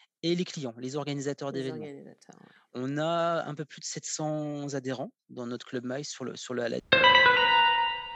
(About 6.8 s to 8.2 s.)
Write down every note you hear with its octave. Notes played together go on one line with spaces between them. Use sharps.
C5
B5
B5
B4
A#5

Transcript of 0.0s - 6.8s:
et les clients, les organisateurs d'événements. On a un peu plus de 700 adhérents dans notre club sur, le, sur la,